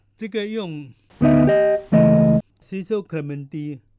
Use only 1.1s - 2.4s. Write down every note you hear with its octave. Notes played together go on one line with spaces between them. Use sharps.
D2 B3 D#4 E5
G4 D#5
C#2 E3 A3 D#5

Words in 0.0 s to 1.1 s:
这个用